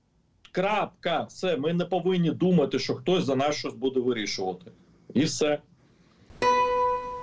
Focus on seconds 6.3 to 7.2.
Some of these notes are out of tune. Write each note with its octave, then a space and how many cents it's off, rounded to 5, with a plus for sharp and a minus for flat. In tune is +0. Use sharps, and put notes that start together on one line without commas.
B4 +10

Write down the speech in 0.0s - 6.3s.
Крапка, все. Ми не повинні думати, що хтось за нас щось буде вирішувати. І все.